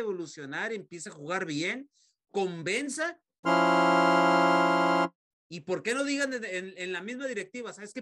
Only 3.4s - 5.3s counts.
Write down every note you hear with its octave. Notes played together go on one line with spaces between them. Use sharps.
F3 C#4 E4 C6 F6